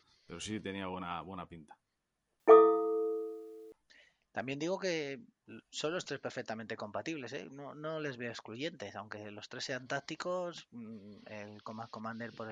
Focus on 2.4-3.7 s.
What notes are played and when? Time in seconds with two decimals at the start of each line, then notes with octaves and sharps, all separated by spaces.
2.48 E4 A4 F5 D6 D#6